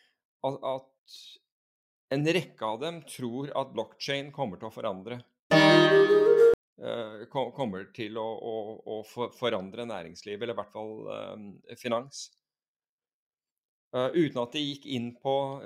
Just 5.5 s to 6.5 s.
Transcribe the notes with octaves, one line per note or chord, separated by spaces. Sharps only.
D#3 G3 D#4
F4
G4
G#4
A#4
A#4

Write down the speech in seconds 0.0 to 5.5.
at, at en rekke av dem tror at blokkjede kommer til å forandre.